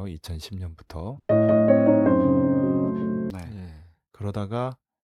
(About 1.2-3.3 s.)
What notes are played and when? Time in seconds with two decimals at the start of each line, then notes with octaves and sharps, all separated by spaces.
1.29 A2 D#5
1.49 A2 D#5
1.68 C4 C#5
1.86 D#4 C#5
2.06 F#2 C5
2.25 C#3
2.44 F#2
2.63 F#3
2.83 A3
3.02 A3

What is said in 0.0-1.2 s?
2010년부터.